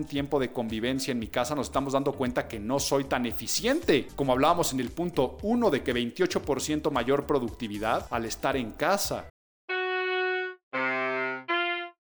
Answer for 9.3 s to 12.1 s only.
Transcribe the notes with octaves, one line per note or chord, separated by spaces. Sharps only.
F#4
C3
F4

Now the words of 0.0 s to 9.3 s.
tiempo de convivencia en mi casa, nos estamos dando cuenta que no soy tan eficiente, como hablábamos en el punto 1 de que 28% mayor productividad al estar en casa,